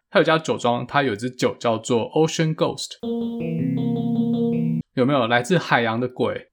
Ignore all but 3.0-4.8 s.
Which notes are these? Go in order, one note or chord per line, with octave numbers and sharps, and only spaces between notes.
A#3
A#3
E3
C3
A#3
A#3
A#3
A#3
E3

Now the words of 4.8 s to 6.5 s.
有没有来自海洋的鬼？